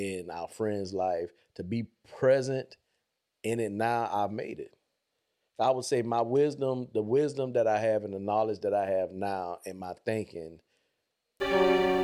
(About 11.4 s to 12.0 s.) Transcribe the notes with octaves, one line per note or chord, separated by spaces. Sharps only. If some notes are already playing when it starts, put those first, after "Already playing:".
Already playing: C#4 G4 D5
F#3